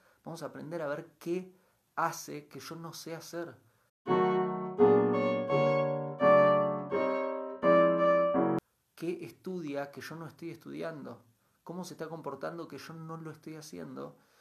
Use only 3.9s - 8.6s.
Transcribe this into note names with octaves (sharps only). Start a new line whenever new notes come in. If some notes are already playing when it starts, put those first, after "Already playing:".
D#3 F#3 A3 F#4
A#2 F#3 B3 D4 F4 G#4
C#5
D3 G3 A#3 C#5
C#3 F#3 A3 D4 D5
G3 C4 D#4 C#5
F3 G#3 C4 E4 D5
D5
C#3 F#3 A#3 C#4 E4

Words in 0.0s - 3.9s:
vamos a aprender a ver qué hace que yo no sé hacer,